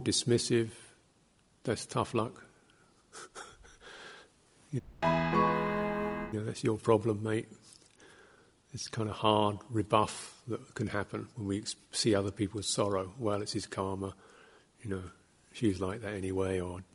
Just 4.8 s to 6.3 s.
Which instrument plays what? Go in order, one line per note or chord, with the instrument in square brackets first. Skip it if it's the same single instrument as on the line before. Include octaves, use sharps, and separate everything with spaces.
[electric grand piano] E2 G#5 [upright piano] E5 B5
[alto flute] G#3 [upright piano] F4 B4 C#6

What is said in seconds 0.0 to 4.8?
dismissive, that's tough luck. you